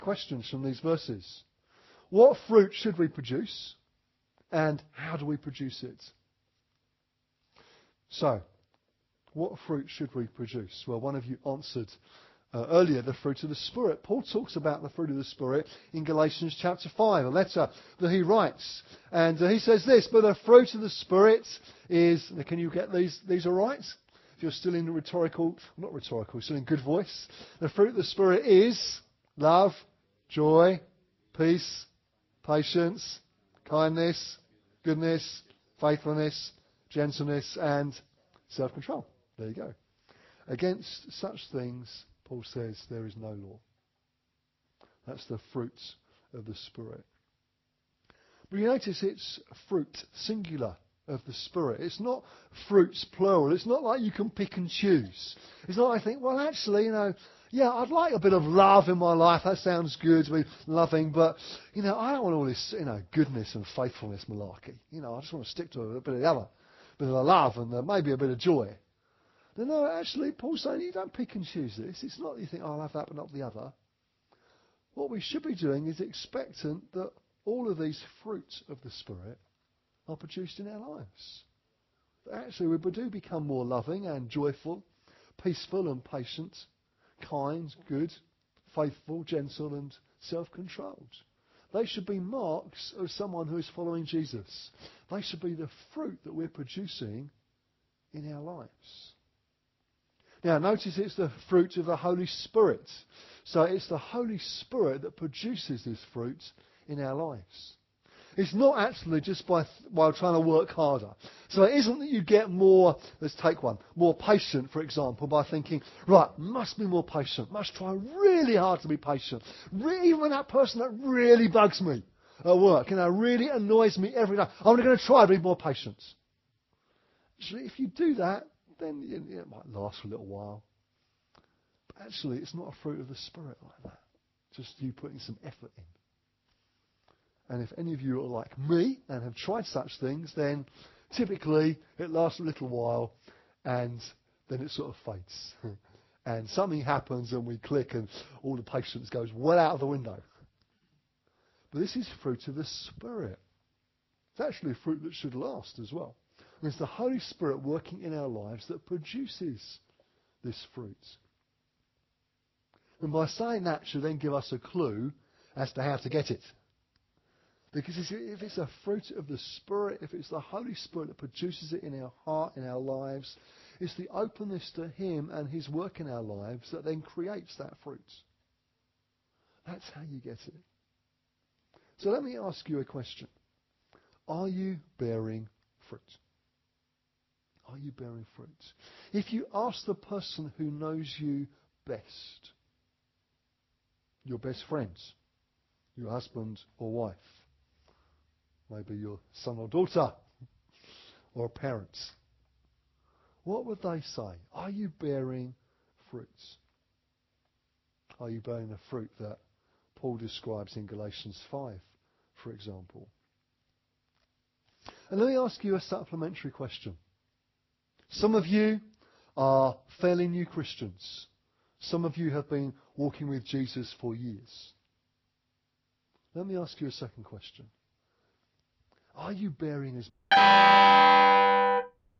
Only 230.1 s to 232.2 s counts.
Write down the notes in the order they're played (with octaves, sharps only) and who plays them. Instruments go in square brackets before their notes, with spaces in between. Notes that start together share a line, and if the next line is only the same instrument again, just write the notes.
[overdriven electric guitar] B4 G5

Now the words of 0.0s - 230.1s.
questions from these verses. What fruit should we produce? And how do we produce it? So, what fruit should we produce? Well, one of you answered uh, earlier the fruit of the Spirit. Paul talks about the fruit of the Spirit in Galatians chapter 5, a letter that he writes. And uh, he says this, but the fruit of the Spirit is, can you get these, these all right? If you're still in the rhetorical, not rhetorical, still in good voice. The fruit of the Spirit is love, joy, peace, patience, kindness, goodness, faithfulness, gentleness, and self-control. There you go. Against such things Paul says there is no law. That's the fruits of the Spirit. But you notice it's fruit, singular, of the Spirit. It's not fruits, plural. It's not like you can pick and choose. It's not like I think, well, actually, you know, yeah, I'd like a bit of love in my life. That sounds good to be loving, but, you know, I don't want all this, you know, goodness and faithfulness malarkey. You know, I just want to stick to a bit of the other, a bit of the love and uh, maybe a bit of joy. No, no, actually, Paul's saying you don't pick and choose this. It's not that you think, oh, I'll have that but not the other. What we should be doing is expectant that all of these fruits of the Spirit are produced in our lives. Actually, we do become more loving and joyful, peaceful and patient, kind, good, faithful, gentle, and self controlled. They should be marks of someone who is following Jesus. They should be the fruit that we're producing in our lives. Now, notice it's the fruit of the Holy Spirit. So it's the Holy Spirit that produces this fruit in our lives. It's not actually just by while trying to work harder. So it isn't that you get more, let's take one, more patient, for example, by thinking, right, must be more patient, must try really hard to be patient. Even when that person that really bugs me at work, you know, really annoys me every day, I'm only going to try to be more patient. Actually, if you do that, then it might last for a little while. But actually, it's not a fruit of the Spirit like that. Just you putting some effort in. And if any of you are like me and have tried such things, then typically it lasts a little while and then it sort of fades. and something happens and we click and all the patience goes well out of the window. But this is fruit of the Spirit. It's actually fruit that should last as well. It's the Holy Spirit working in our lives that produces this fruit. And by saying that should then give us a clue as to how to get it. Because if it's a fruit of the Spirit, if it's the Holy Spirit that produces it in our heart, in our lives, it's the openness to Him and His work in our lives that then creates that fruit. That's how you get it. So let me ask you a question. Are you bearing fruit? Are you bearing fruit? If you ask the person who knows you best, your best friends, your husband or wife, maybe your son or daughter, or parents, what would they say? Are you bearing fruits? Are you bearing the fruit that Paul describes in Galatians 5, for example? And let me ask you a supplementary question. Some of you are fairly new Christians. Some of you have been walking with Jesus for years. Let me ask you a second question. Are you bearing as